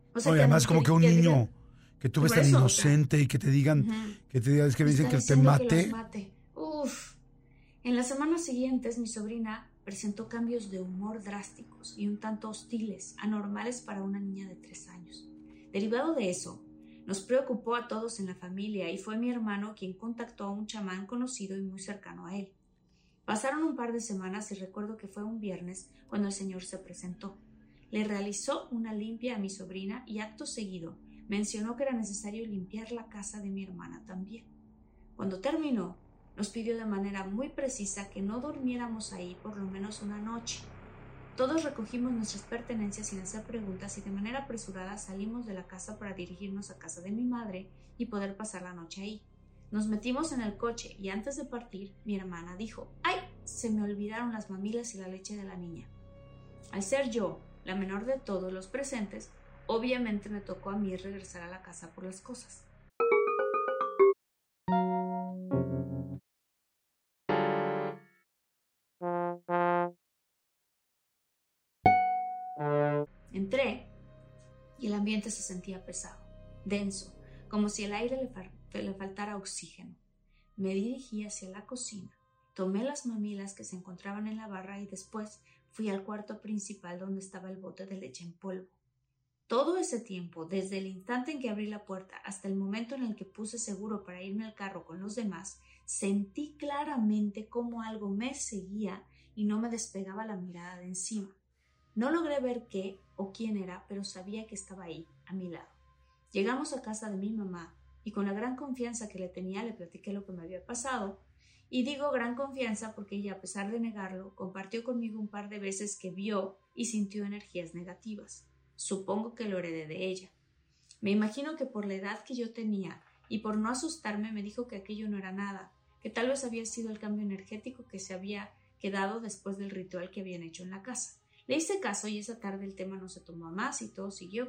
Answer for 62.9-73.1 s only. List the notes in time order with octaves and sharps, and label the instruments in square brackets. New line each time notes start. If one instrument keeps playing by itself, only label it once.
[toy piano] A#4
G#4
A4
C5
A4
C5
D6
G4
[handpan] F#3 [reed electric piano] F5 A#5
[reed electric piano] F2 C3 C#4
[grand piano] D3 F#3 G3 F4 G#4 A4
[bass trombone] F3
F3
[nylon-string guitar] F#5
[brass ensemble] D3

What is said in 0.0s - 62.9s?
O sea, además, como que un niño que tú ves tan inocente y que te digan, que te digan, es que me dicen que te mate. mate. Uf. En las semanas siguientes mi sobrina presentó cambios de humor drásticos y un tanto hostiles, anormales para una niña de tres años. Derivado de eso, nos preocupó a todos en la familia y fue mi hermano quien contactó a un chamán conocido y muy cercano a él. Pasaron un par de semanas y recuerdo que fue un viernes cuando el señor se presentó. Le realizó una limpia a mi sobrina y acto seguido mencionó que era necesario limpiar la casa de mi hermana también. Cuando terminó, nos pidió de manera muy precisa que no durmiéramos ahí por lo menos una noche. Todos recogimos nuestras pertenencias sin hacer preguntas y de manera apresurada salimos de la casa para dirigirnos a casa de mi madre y poder pasar la noche ahí. Nos metimos en el coche y antes de partir mi hermana dijo, ¡ay! Se me olvidaron las mamilas y la leche de la niña. Al ser yo, la menor de todos los presentes, obviamente me tocó a mí regresar a la casa por las cosas.